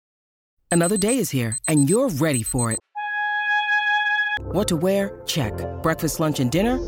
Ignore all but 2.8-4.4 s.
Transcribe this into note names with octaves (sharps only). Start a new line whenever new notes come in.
G#5